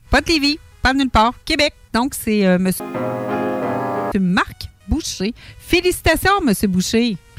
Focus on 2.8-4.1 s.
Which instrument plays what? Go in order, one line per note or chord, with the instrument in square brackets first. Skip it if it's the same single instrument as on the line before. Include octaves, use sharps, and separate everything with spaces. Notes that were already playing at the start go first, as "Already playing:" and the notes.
Already playing: [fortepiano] G#3 C4 F4 G#4
[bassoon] G#2 [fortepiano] B2
[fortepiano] G#3 C4 F4 G#4
[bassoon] G2 [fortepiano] B2
[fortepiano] G#3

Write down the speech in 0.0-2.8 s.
Pas de Lévis, pas de nulle part. Québec. Donc, c'est euh, M.